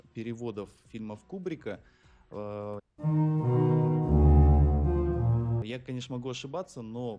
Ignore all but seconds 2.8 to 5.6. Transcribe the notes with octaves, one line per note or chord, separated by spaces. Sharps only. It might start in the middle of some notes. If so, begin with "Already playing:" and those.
D#3
B2 D#3
D2 C#3
F3
A#2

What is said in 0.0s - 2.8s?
переводов фильмов Кубрика. Э,